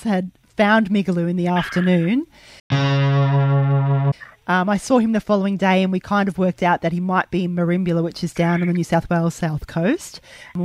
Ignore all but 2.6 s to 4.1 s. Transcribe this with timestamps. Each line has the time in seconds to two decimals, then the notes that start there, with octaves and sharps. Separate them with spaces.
2.72 C#3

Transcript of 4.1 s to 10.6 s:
um, I saw him the following day and we kind of worked out that he might be in Merimbula, which is down on the New South Wales south coast. And